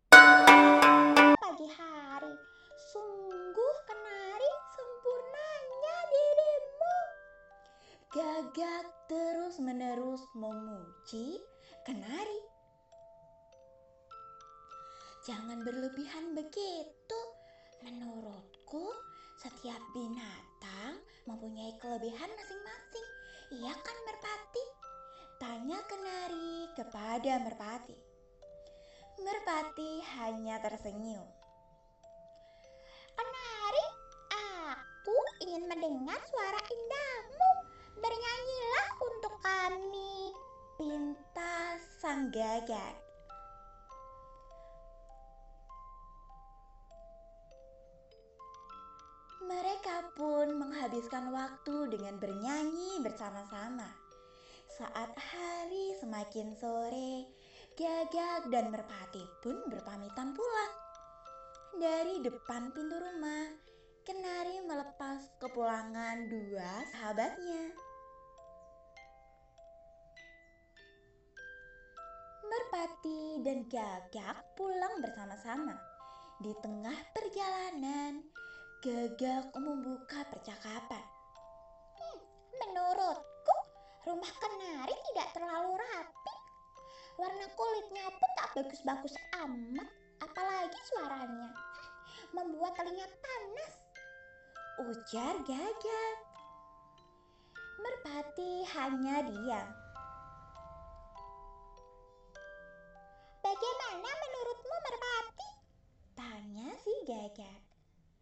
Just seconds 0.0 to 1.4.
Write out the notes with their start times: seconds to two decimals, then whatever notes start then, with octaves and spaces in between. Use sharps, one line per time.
0.12 D3 F#5
0.47 G3 D4
0.82 D3
1.16 G3 D4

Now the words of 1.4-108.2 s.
pagi hari. Sungguh Gagak terus-menerus memuji kenari Jangan berlebihan begitu. Menurutku, setiap binatang mempunyai kelebihan masing-masing. Iya kan Merpati? Tanya Kenari kepada Merpati. Merpati hanya tersenyum. Kenari, aku ingin mendengar suara indahmu. Bernyanyilah untuk kami. Pinta sang gagak. Mereka pun menghabiskan waktu dengan bernyanyi bersama-sama. Saat hari semakin sore, Gagak dan Merpati pun berpamitan pulang. Dari depan pintu rumah, Kenari melepas kepulangan dua sahabatnya. Merpati dan Gagak pulang bersama-sama. Di tengah perjalanan, Gagak membuka percakapan. Hmm, menurutku, rumah kenari tidak terlalu rapi. Warna kulitnya pun tak bagus-bagus amat, apalagi suaranya. Membuat telinga panas. Ujar Gagak. Merpati hanya diam. Bagaimana menurutmu Merpati? Tanya si Gagak.